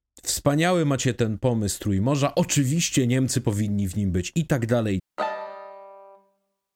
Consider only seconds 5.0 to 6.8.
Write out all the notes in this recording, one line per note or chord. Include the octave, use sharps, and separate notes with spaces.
G3 D#5 F#5 A5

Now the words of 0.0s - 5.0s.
Wspaniały macie ten pomysł Trójmorza, oczywiście Niemcy powinni w nim być i tak dalej, i